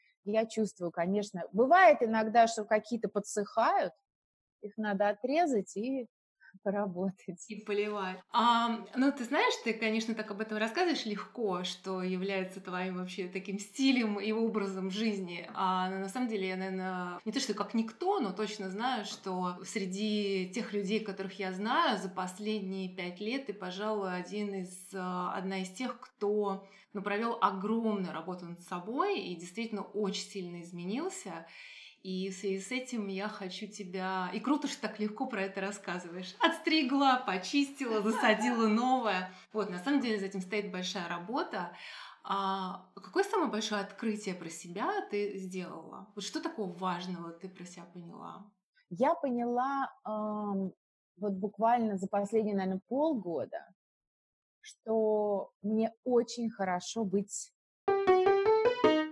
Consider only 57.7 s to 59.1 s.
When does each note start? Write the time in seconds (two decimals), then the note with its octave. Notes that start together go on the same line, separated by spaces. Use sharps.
57.88 G4
58.07 F#4
58.26 G4
58.46 A4
58.65 B4
58.84 D#4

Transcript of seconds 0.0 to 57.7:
я чувствую, конечно, бывает иногда, что какие-то подсыхают, их надо отрезать и поработать. И поливать. А, ну, ты знаешь, ты, конечно, так об этом рассказываешь легко, что является твоим вообще таким стилем и образом жизни. А на самом деле я, наверное, не то, что как никто, но точно знаю, что среди тех людей, которых я знаю, за последние пять лет ты, пожалуй, один из, а, одна из тех, кто ну, провел огромную работу над собой и действительно очень сильно изменился. И в связи с этим я хочу тебя... И круто, что так легко про это рассказываешь. Отстригла, почистила, засадила новое. Вот, на самом деле за этим стоит большая работа. А какое самое большое открытие про себя ты сделала? Вот что такого важного ты про себя поняла? Я поняла эм, вот буквально за последние, наверное, полгода, что мне очень хорошо быть